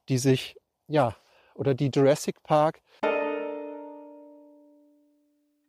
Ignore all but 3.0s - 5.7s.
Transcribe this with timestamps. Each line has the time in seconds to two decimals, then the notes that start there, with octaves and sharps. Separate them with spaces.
3.03 D4 A4 A#4 D#5